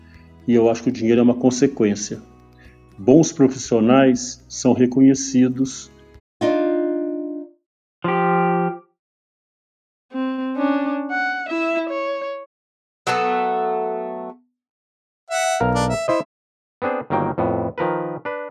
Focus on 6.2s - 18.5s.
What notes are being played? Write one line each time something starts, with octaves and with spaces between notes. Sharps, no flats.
D4 D#4 F4
F3 G4
C4
C#4 D4
F#5
E4 E5
C#5
F#3 A3 B3 A4
E5 F#5
B1 A#4 F5
D4
E5
E4 C5 D#5 E5
B3 C4 D4 G#4 C5
G1 D#3 F#3 A#3 G5
F2 A2 B3
D#3 F3 A#4 B4
D4 B4